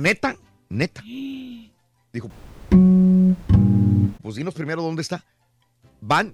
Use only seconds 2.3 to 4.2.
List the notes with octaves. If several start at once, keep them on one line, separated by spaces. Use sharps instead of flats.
F#3
G2 A#2